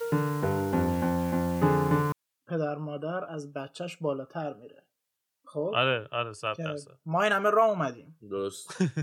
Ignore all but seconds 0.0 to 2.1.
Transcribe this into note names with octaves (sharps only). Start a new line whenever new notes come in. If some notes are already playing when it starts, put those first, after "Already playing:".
Already playing: A#4
D3
G2
F2
F2
F2
D3 G#4
D3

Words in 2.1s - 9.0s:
پدر مادر از بچهش بالاتر میره خب آره آره صد درصد ما این همه راه اومدیم درست